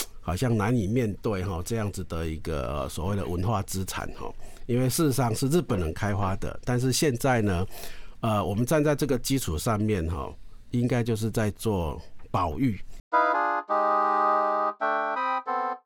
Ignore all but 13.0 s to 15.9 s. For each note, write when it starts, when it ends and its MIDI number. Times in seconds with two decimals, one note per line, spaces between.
13.13 13.32 63
13.13 13.32 64
13.13 13.32 71
13.13 13.32 77
13.33 13.59 62
13.33 13.59 65
13.33 13.59 68
13.69 14.69 56
13.69 14.69 63
13.69 14.69 67
14.81 15.14 57
14.81 15.14 62
14.81 15.14 76
14.81 15.14 79
15.16 15.38 60
15.16 15.38 79
15.16 15.38 83
15.16 15.38 87
15.47 15.73 59
15.47 15.73 60
15.47 15.73 69
15.47 15.73 72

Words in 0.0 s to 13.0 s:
好像难以面对哈这样子的一个所谓的文化资产哈。因为事实上是日本人开发的，但是现在呢，呃，我们站在这个基础上面哈，应该就是在做。保育，